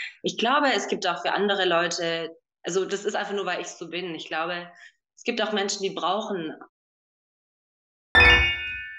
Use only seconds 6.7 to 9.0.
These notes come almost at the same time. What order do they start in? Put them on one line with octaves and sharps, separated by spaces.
A6 D#7 C#7 F7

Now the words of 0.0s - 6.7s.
Ich glaube, es gibt auch für andere Leute, also das ist einfach nur, weil ich so bin. Ich glaube, es gibt auch Menschen, die brauchen